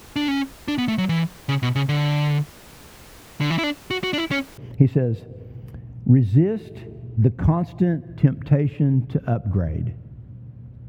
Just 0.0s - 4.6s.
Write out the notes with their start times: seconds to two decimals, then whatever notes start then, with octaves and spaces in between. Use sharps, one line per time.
0.16 D4
0.28 C#4
0.68 D4
0.78 B3
0.88 A3
0.98 F#3
1.09 E3
1.49 C#3
1.63 B2
1.76 C#3
1.89 D3
3.41 D3
3.50 E3
3.58 E4
3.63 D4
3.91 F#4
4.04 F#4
4.13 D4
4.18 E4
4.31 C#4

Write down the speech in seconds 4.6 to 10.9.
he says, resist the constant temptation to upgrade.